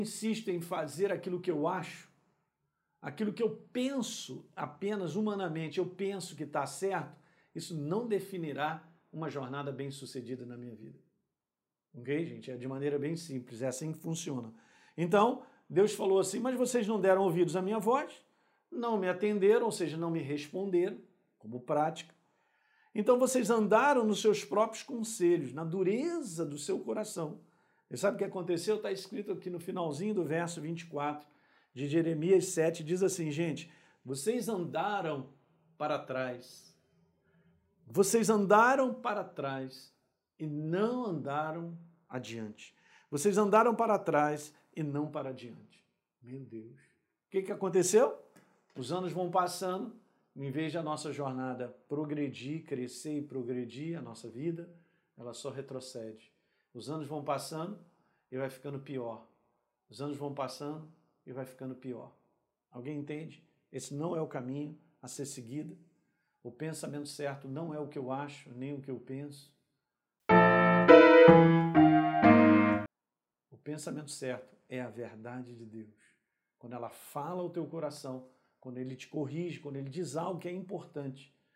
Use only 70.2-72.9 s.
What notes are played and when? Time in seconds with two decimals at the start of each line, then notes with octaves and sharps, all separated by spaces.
70.29 A#1 A4
70.88 D#4 E4 A#4 B4 E5
71.28 E3
71.75 D#3 F5
72.22 G#2 A#3 D#5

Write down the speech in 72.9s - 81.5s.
O pensamento certo é a verdade de Deus. Quando ela fala ao teu coração, quando ele te corrige, quando ele diz algo que é importante,